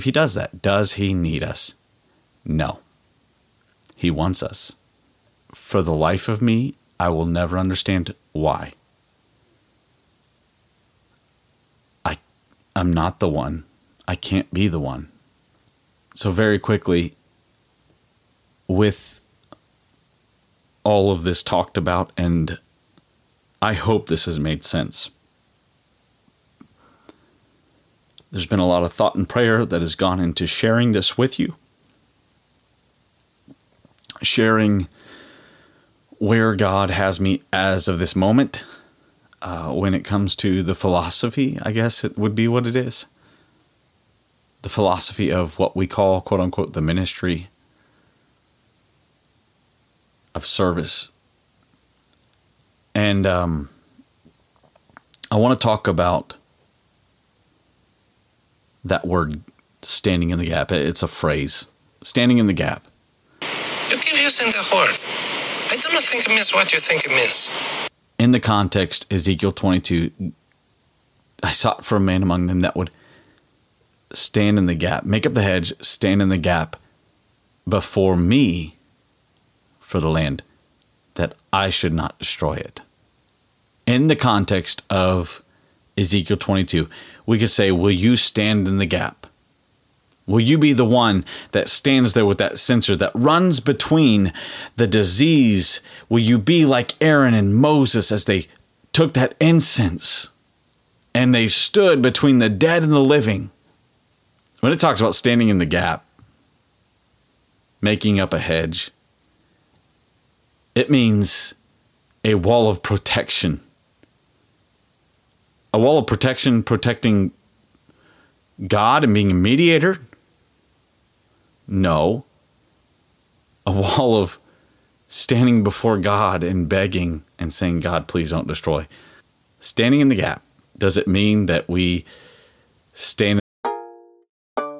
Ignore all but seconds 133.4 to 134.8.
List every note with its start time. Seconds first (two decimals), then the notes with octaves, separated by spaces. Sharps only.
133.65 F4 G#4 A#4
134.57 D3 D5